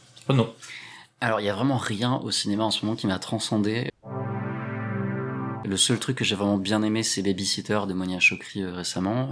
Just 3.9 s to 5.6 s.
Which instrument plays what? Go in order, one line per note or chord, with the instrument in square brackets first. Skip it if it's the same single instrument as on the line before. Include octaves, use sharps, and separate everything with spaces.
[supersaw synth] A2 C3 G3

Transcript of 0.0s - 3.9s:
Renaud. Alors, il y a vraiment rien au cinéma en ce moment qui m'a transcendé.